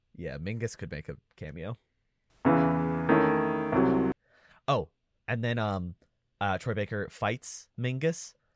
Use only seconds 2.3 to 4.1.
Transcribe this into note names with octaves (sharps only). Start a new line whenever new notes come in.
E2 C#3 E3
D#3 A3 C#4 E4
C2 C3 F#3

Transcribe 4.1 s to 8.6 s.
Oh, and then um uh Troy Baker fights Mingus